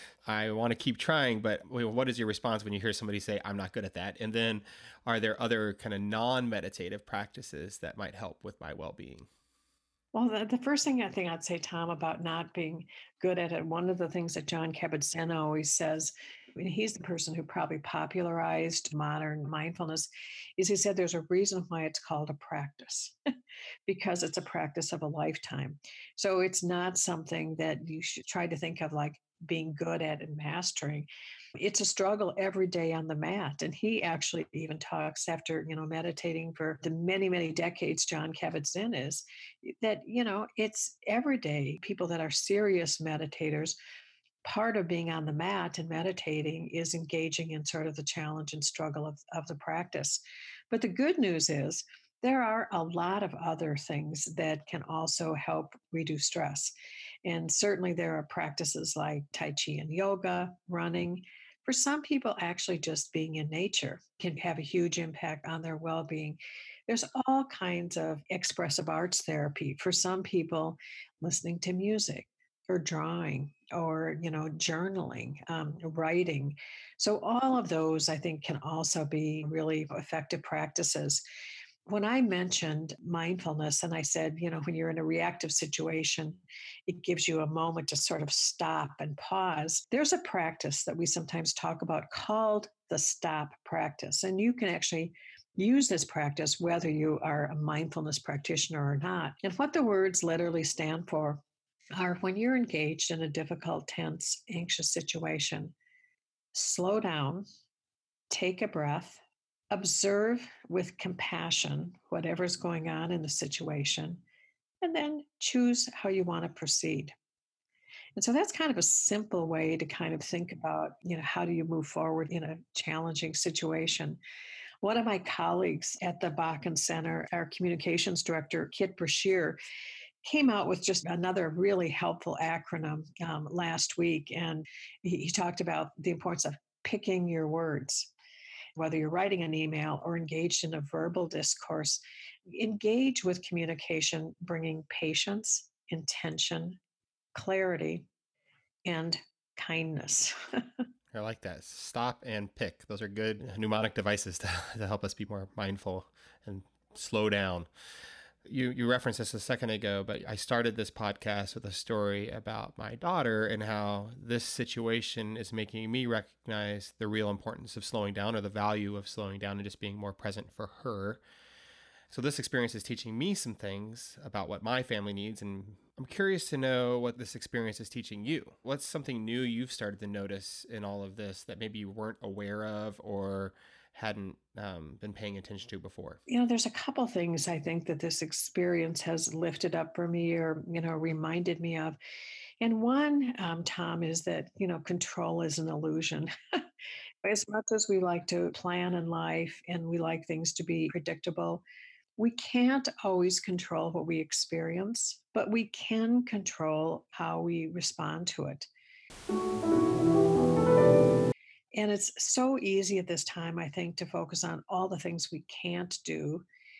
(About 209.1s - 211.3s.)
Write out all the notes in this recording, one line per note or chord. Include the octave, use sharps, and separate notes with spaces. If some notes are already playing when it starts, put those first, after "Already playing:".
A3 F#4
A2
E4
B1 F#4
E3
E4
F#4
E3 G4
E2
E1 A4
B4
C3 D5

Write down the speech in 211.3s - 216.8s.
And it's so easy at this time, I think, to focus on all the things we can't do